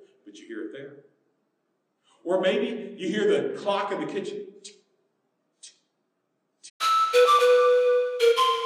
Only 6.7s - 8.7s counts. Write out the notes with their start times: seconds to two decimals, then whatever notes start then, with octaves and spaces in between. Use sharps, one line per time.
6.81 E6
7.13 B4
7.26 D6
7.40 B4
8.20 A#4
8.36 C6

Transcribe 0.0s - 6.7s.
but you hear it there. Or maybe you hear the clock in the kitchen.